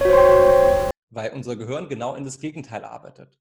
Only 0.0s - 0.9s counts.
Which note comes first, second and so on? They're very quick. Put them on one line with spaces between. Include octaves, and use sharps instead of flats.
C#5 F#4 C5 C6 G5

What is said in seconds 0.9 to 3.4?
weil unser Gehirn genau in das Gegenteil arbeitet.